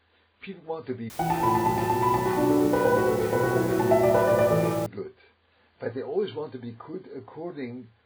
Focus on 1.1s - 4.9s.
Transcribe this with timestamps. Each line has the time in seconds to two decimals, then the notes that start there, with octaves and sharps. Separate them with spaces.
1.19 E3 F#5
1.30 A5
1.43 A2 B5
1.55 A5
1.66 F#3 A5
1.78 A5
1.90 B2 A5
2.02 B5
2.14 F#3 A5
2.26 F#4
2.37 B2 D4
2.50 A4
2.61 F#3 A4
2.73 B4
2.84 A2 B4
2.97 F#4
3.08 F#3 A4
3.20 A4
3.32 B2 B4
3.43 F#4
3.55 F#3 E4
3.68 F#4
3.80 A2 A5
3.91 E5
4.03 F#3 D5
4.14 B4
4.27 A2 D5
4.39 D5
4.50 E3 A4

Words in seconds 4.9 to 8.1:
good, but they always want to be good according